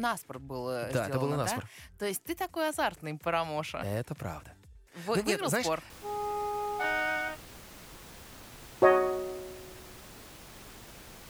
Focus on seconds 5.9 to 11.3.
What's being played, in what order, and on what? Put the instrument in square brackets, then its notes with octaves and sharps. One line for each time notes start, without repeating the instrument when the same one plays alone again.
[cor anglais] G#4
[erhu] D#4 [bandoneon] F#5
[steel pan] F#4 C#5 D#5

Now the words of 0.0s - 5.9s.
наспорт был э, Да, это да? наспор. То есть ты такой азартный, Парамоша. Это правда. Вы- Ну, нет, знаешь, спор?